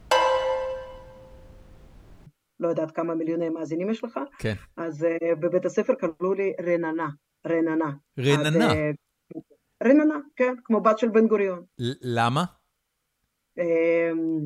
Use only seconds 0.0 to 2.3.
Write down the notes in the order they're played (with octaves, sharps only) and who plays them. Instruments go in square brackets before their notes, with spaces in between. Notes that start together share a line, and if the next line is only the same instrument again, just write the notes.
[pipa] C5 A5 B5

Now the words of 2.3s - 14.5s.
לא יודעת כמה מיליוני מאזינים יש לך, כן. אז uh, בבית הספר קראו לי רננה, רננה. רננה? עד, uh, רננה, כן, כמו בת של בן גוריון. למה? Uh,